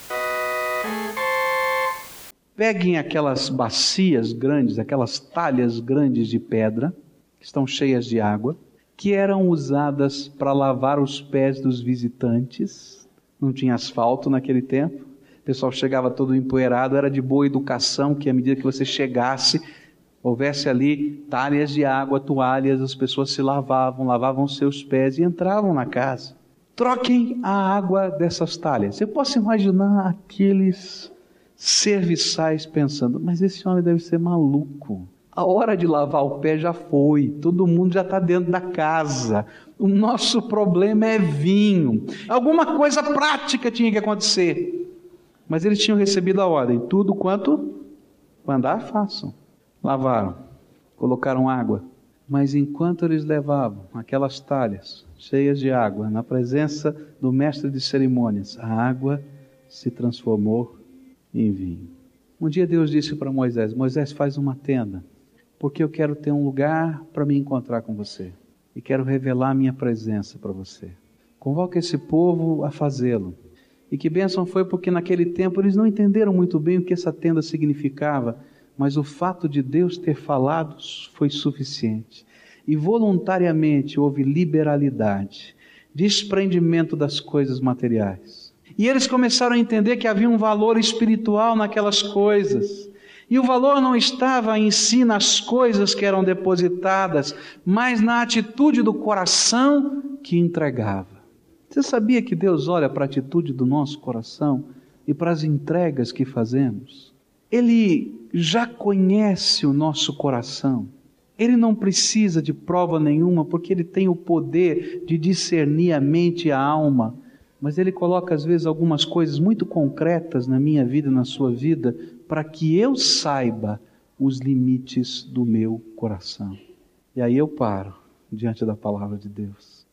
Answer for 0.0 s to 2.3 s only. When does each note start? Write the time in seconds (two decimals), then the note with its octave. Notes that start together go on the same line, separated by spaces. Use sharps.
0.10 F#4 B4 D#5
0.84 A3 G#4
1.17 C5 A5 C6 C#6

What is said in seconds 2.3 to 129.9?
Peguem aquelas bacias grandes, aquelas talhas grandes de pedra, que estão cheias de água, que eram usadas para lavar os pés dos visitantes. Não tinha asfalto naquele tempo. O pessoal chegava todo empoeirado, era de boa educação que à medida que você chegasse, houvesse ali talhas de água, toalhas, as pessoas se lavavam, lavavam seus pés e entravam na casa. Troquem a água dessas talhas. Eu posso imaginar aqueles serviçais pensando, mas esse homem deve ser maluco. A hora de lavar o pé já foi, todo mundo já está dentro da casa. O nosso problema é vinho. Alguma coisa prática tinha que acontecer. Mas eles tinham recebido a ordem: tudo quanto mandar, façam. Lavaram, colocaram água. Mas enquanto eles levavam aquelas talhas cheias de água na presença do mestre de cerimônias, a água se transformou em vinho. Um dia Deus disse para Moisés: Moisés, faz uma tenda, porque eu quero ter um lugar para me encontrar com você e quero revelar minha presença para você. Convoca esse povo a fazê-lo. E que bênção foi porque naquele tempo eles não entenderam muito bem o que essa tenda significava, mas o fato de Deus ter falado foi suficiente. E voluntariamente houve liberalidade, desprendimento das coisas materiais. E eles começaram a entender que havia um valor espiritual naquelas coisas. E o valor não estava em si nas coisas que eram depositadas, mas na atitude do coração que entregava. Você sabia que Deus olha para a atitude do nosso coração e para as entregas que fazemos? Ele já conhece o nosso coração. Ele não precisa de prova nenhuma, porque ele tem o poder de discernir a mente e a alma. Mas ele coloca às vezes algumas coisas muito concretas na minha vida, na sua vida, para que eu saiba os limites do meu coração. E aí eu paro diante da palavra de Deus.